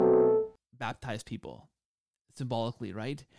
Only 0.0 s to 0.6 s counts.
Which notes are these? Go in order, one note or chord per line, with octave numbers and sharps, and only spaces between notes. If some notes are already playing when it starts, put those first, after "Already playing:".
Already playing: B2 F#3 A3 C4 A4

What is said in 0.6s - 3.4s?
baptize people. symbolically, right?